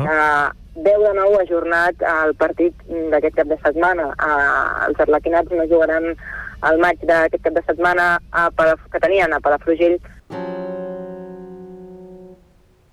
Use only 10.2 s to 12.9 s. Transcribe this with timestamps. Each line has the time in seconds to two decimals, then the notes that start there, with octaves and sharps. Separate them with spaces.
10.30 F3 F#3 C#4 E4 G4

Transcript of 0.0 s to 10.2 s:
que veu de nou ajornat el partit d'aquest cap de setmana. Uh, els arlequinats no jugaran el maig d'aquest cap de setmana a Palaf que tenien a Palafrugell